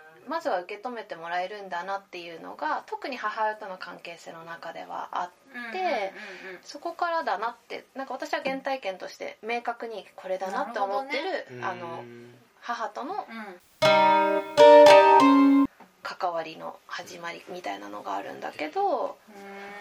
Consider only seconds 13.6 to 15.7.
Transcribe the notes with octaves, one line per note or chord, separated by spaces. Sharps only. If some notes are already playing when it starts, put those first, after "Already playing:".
G3 D#4
D4 A#4 D5
D#4 G4 A5
C#4 C5